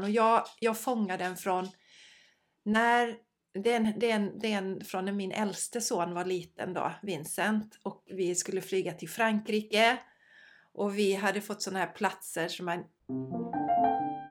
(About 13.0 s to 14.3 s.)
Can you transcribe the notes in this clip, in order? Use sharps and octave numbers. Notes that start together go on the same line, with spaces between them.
C3
F3 A#3
D3 G5
F5
A3 C4
G5
D3